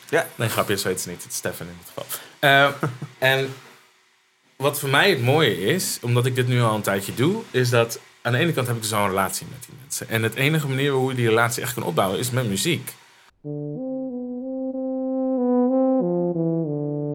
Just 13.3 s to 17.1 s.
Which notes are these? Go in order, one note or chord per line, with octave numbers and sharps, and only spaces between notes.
D3
C4
B3
C4
C4
B3
C4
F3
E3
D3